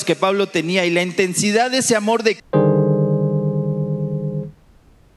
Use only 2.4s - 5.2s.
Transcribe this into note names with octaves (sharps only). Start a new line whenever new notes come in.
D3 D#3 G3 G#4 C5